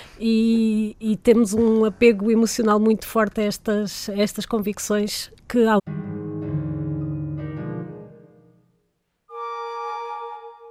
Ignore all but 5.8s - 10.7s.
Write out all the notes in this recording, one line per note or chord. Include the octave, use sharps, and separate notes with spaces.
D#3 E3 G3 G#3 F#4
G#2
D#2 G#2 D3 E3
D#6
D4 D#4 G4 A#4 D5
B2 F3 G#3 A#3
A#4 G#5 D6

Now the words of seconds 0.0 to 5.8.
e, e temos um apego emocional muito forte a estas, a estas convicções que, ao